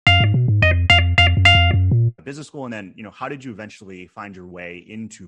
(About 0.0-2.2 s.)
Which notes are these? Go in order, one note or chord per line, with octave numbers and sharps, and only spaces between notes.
F#2 F5
G#2
B2
G#2
F2 D#5
F2 F5
F2 F5
F#2
F5
F2
F#2
A#2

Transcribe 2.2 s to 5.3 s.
of business school, and then you know how did you eventually find your way into